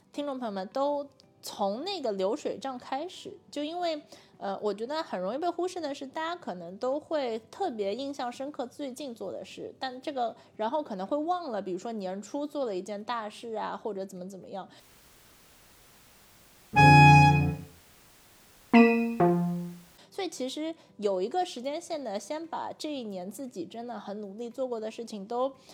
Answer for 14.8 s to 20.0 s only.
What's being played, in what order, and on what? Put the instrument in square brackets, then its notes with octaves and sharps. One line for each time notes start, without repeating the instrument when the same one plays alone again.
[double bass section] F2 D3 [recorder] G#5
[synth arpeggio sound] A#3 B6 D#7 E7
F3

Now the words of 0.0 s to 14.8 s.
听众朋友们都。从那个流水账开始，就因为，呃，我觉得很容易被忽视的是，大家可能都会特别印象深刻最近做的事，但这个然后可能会忘了，比如说年初做了一件大事啊，或者怎么怎么样。